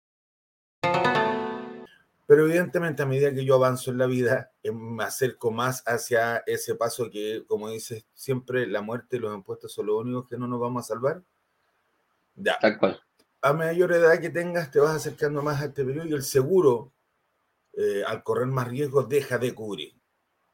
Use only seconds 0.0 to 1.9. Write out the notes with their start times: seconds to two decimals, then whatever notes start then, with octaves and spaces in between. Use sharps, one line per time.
0.83 F3
0.94 F#3
1.04 B3
1.15 A3